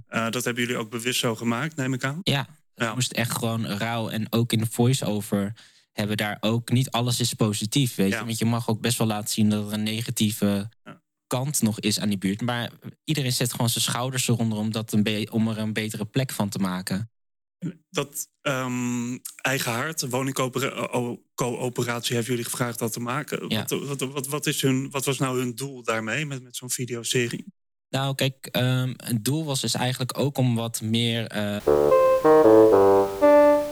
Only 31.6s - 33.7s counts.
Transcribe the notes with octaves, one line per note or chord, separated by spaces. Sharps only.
D2
C5
D#3
A2
G2
D4